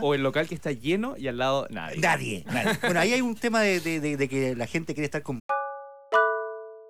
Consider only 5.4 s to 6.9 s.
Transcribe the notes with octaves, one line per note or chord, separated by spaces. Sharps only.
C#5 G#5 D6 F#6
A4 E5 B5 D6 F#6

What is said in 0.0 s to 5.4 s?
o el local que está lleno y al lado nadie. Nadie, nadie. Bueno, ahí hay un tema de, de- de- de que la gente quiere estar con